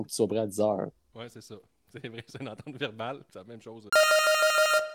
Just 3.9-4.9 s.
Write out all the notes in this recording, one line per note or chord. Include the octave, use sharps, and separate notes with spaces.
D#5 F6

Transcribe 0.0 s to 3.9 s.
que tu sois prêt à 10h. Ouais, c'est ça. C'est vrai, c'est une entente verbale. C'est la même chose.